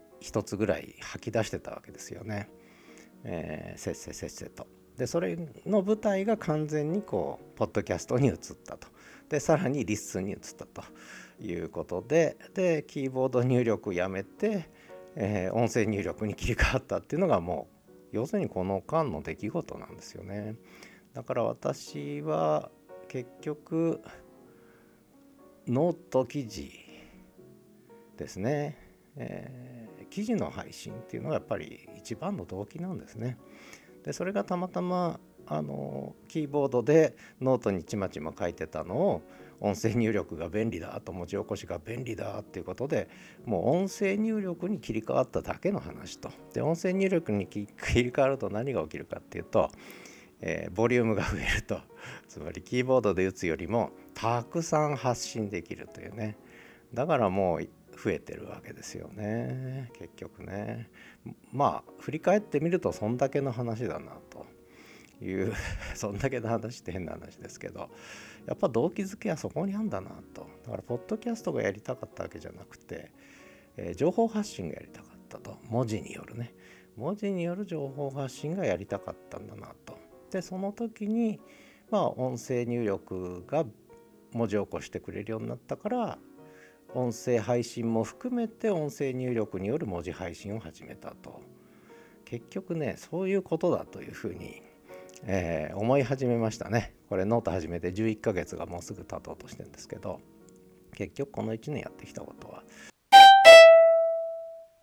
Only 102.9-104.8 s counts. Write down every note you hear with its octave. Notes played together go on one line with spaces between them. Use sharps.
G5
E5